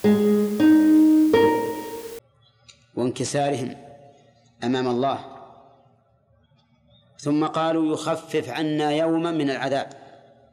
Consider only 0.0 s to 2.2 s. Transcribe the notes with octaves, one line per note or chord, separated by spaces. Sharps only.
G#3
D#4
A#4